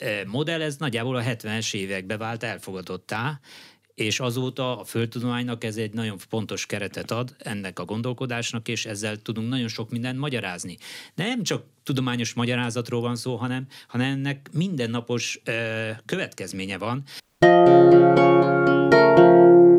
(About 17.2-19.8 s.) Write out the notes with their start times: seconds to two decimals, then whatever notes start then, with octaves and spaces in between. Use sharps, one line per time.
17.42 F3 D#5
17.66 C#3
17.91 F3
18.16 C#4 C#5
18.42 F4
18.67 C#4
18.92 A3 A#4
19.17 F3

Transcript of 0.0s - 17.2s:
modell, ez nagyjából a 70-es évekbe vált elfogadottá, és azóta a földtudománynak ez egy nagyon pontos keretet ad ennek a gondolkodásnak, és ezzel tudunk nagyon sok mindent magyarázni. Nem csak tudományos magyarázatról van szó, hanem, hanem ennek mindennapos ö, következménye van,